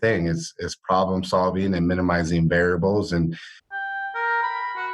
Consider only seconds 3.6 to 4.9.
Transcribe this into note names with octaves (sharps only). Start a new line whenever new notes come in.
G5
A#4
B5
F#4